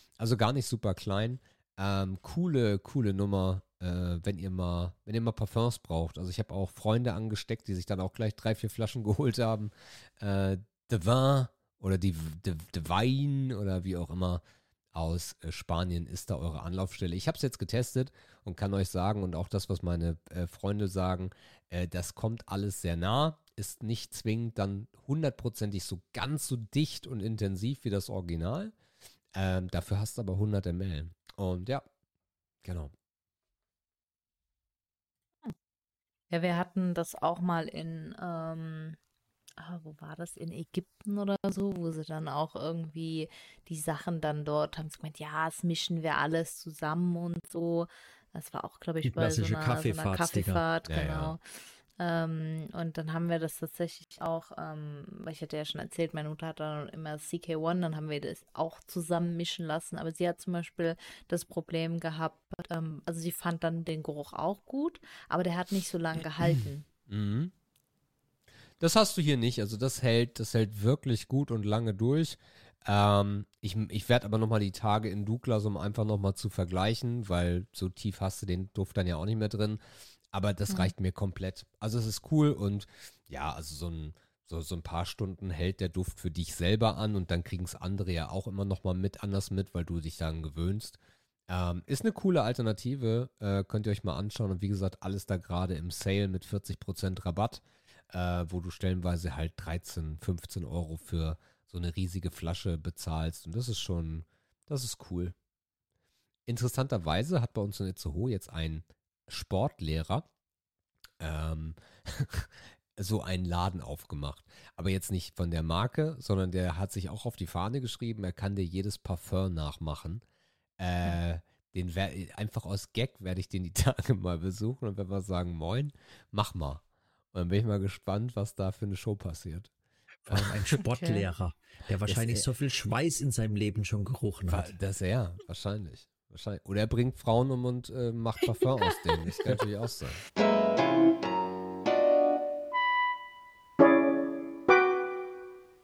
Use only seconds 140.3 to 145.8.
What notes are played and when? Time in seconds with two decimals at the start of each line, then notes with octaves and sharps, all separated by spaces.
140.36 F#2 G#3 A#3 B4 E5
140.77 C3 E3 C#4 F4
141.23 F#2 A#5
141.86 B3 D4 F4 F#4 D5 D#5
142.74 B5
143.79 C#4 E4 G#4 C#5 D5
144.69 F#4 B4 F#5 G5 D6